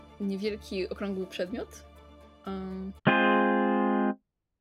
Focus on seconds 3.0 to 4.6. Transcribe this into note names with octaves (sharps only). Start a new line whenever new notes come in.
G#3 C4 F4 G#4 C5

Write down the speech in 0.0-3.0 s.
niewielki, okrągły przedmiot, a